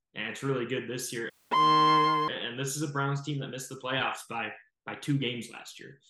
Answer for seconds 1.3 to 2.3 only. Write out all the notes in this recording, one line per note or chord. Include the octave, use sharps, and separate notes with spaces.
D#3 C6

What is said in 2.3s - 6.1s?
And this is a Browns team that missed the playoffs by by two games last year.